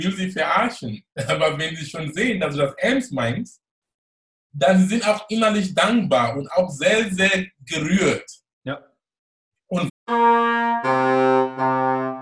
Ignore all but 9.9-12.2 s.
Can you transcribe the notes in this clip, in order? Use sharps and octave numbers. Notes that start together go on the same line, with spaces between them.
A#3
C3
C3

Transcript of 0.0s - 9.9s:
willst sie verarschen. Aber wenn sie schon sehen, dass du das ernst meinst, dann sind auch innerlich dankbar und auch sehr, sehr gerührt. Ja. Und